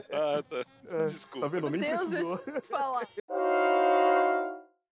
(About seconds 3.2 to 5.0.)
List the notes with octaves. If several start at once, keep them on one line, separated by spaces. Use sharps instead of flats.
D#4 E4 F#4 C5 C#5 F5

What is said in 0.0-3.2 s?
Ah, tá. É, Desculpa. Tá vendo? Nem Deus, precisou. eu falar.